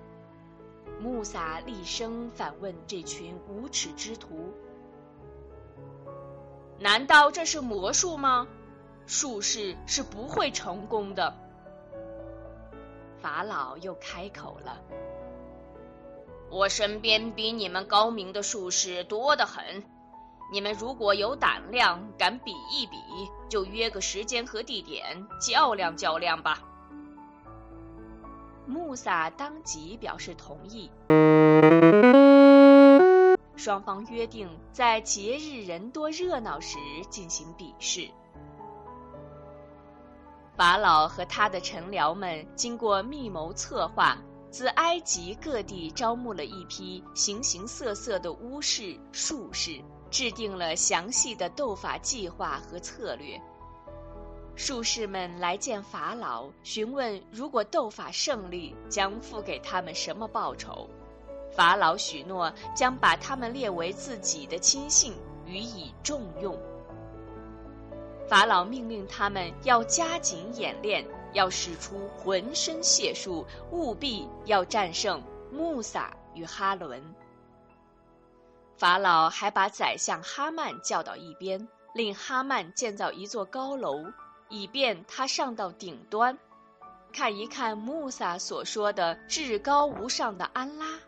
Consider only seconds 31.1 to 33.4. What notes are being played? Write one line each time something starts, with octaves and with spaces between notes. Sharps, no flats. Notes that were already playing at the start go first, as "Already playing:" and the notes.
Already playing: D#3
D#3
E3
E3
G#3
B3
C#4
F#4